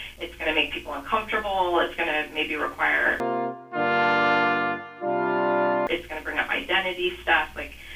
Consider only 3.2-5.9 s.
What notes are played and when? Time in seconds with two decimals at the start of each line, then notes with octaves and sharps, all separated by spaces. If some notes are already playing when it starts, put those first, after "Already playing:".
Already playing: C3 A#3 F4
3.74 G2 D3 A#3 D4 F4
5.01 C3 G3 D4 F4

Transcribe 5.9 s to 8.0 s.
It's going to bring up identity stuff like